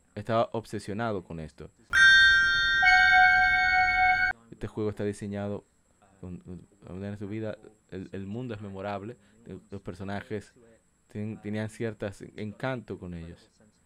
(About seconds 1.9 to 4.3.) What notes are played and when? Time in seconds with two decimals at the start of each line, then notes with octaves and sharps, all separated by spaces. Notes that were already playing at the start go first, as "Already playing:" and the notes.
1.93 F6 G6 A#6
2.82 F#5 C#7